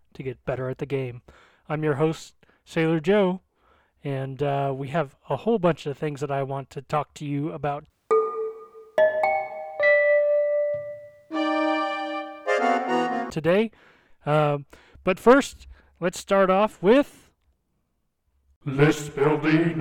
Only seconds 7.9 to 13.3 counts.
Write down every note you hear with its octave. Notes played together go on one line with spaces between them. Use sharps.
A4
D#5
G5
D5 B6
D#4 D5 G5
G#4 C5 D5 D#5 F5
B3 C4 F#4 A4 F5
E3 B3 F#4 A#5
A#3 C4 F4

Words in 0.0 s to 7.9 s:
to get better at the game. I'm your host, Sailor Joe, and uh, we have a whole bunch of things that I want to talk to you about